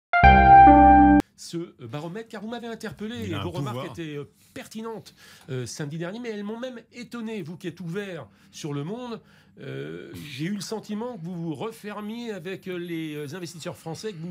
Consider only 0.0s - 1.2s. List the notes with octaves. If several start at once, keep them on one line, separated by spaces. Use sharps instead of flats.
F5
C2 G5
D4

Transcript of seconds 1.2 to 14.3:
Ce euh, baromètre, car vous m'avez interpellé et vos remarques étaient euh, pertinentes euh, samedi dernier, mais elles m'ont même étonné. Vous qui êtes ouvert sur le monde, euh, j'ai eu le sentiment que vous vous refermiez avec les investisseurs français, que vous